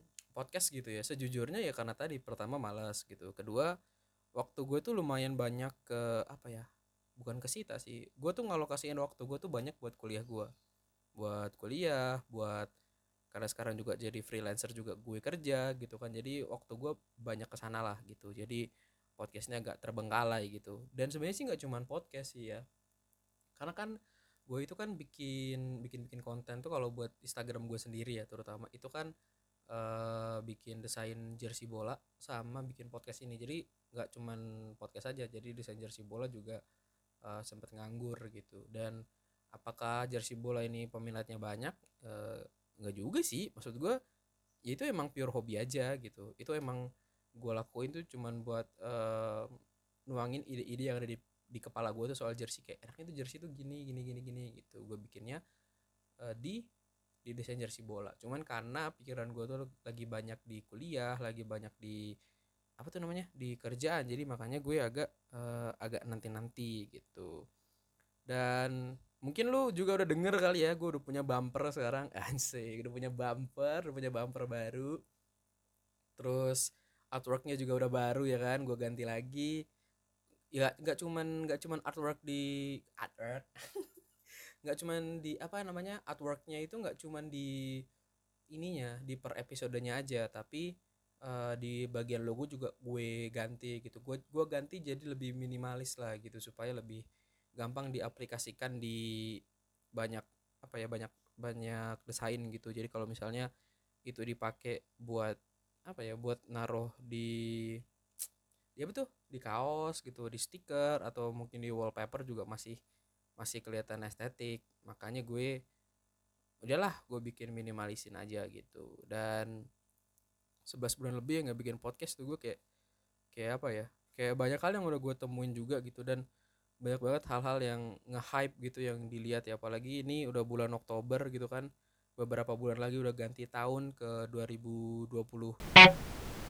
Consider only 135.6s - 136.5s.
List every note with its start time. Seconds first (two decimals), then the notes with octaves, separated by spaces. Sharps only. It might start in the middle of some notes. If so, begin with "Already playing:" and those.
135.77 F#3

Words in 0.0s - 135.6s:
podcast gitu ya? Sejujurnya ya karena tadi pertama malas gitu. Kedua waktu gue tuh lumayan banyak ke apa ya bukan ke sita sih. Gue tuh ngalokasiin waktu gue tuh banyak buat kuliah gue. Buat kuliah buat karena sekarang juga jadi freelancer juga gue kerja gitu kan. Jadi waktu gue banyak ke sana lah gitu. Jadi podcastnya agak terbengkalai gitu. Dan sebenarnya sih nggak cuman podcast sih ya. Karena kan gue itu kan bikin bikin bikin konten tuh kalau buat Instagram gue sendiri ya terutama. Itu kan uh, bikin desain jersey bola sama bikin podcast ini. Jadi nggak cuman podcast aja jadi desain jersey bola juga uh, sempet nganggur gitu. Dan apakah jersey bola ini peminatnya banyak? Uh, nggak juga sih. Maksud gue ya itu emang pure hobi aja gitu. Itu emang gue lakuin tuh cuman buat uh, nuangin ide-ide yang ada di di kepala gue tuh soal jersey. Kayak enaknya tuh jersey tuh gini gini gini gini gitu. Gue bikinnya uh, di di desain jersey bola. Cuman karena pikiran gue tuh lagi banyak di kuliah lagi banyak di apa tuh namanya di kerjaan. Jadi makanya gue agak uh, agak nanti nanti gitu. Dan mungkin lu juga udah denger kali ya gue udah punya bumper sekarang. Anjay udah punya bumper udah punya bumper baru. Terus artworknya juga udah baru ya kan gue ganti lagi. Ya nggak cuman nggak cuman artwork di artwork nggak cuman di apa namanya artworknya itu nggak cuman di ininya di per episodenya aja tapi uh, di bagian logo juga gue ganti gitu. Gue gue ganti jadi lebih minimalis lah gitu supaya lebih gampang diaplikasikan di banyak apa ya banyak banyak desain gitu. Jadi kalau misalnya itu dipakai buat apa ya buat naruh di ya betul di kaos gitu di stiker atau mungkin di wallpaper juga masih masih kelihatan estetik makanya gue udahlah gue bikin minimalisin aja gitu. Dan 11 bulan lebih ya nggak bikin podcast tuh gue kayak kayak apa ya kayak banyak hal yang udah gue temuin juga gitu. Dan banyak banget hal-hal yang nge-hype gitu yang dilihat ya. Apalagi ini udah bulan Oktober gitu kan beberapa bulan lagi udah ganti tahun ke 2022